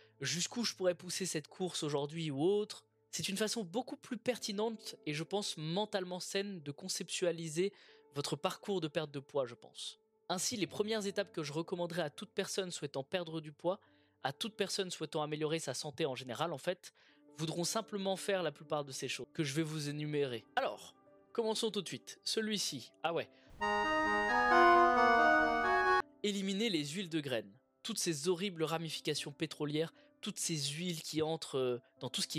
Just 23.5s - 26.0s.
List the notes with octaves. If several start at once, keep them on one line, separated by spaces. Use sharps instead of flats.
G#3 A#5
D#4
G#3
B3 G#5
F4 F#5
B3
A#3 F#5
D#4
A#3
F#4 G#5
F#4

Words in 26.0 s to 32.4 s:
éliminer les huiles de graines. Toutes ces horribles ramifications pétrolières, toutes ces huiles qui entrent euh, dans tout ce qui